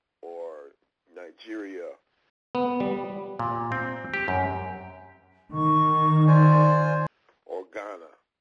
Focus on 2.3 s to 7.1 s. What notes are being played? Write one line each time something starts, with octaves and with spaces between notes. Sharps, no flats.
B3
G3
A#2
C4
G4
F#2
D#3 C#6
F4 C5 D5 G#5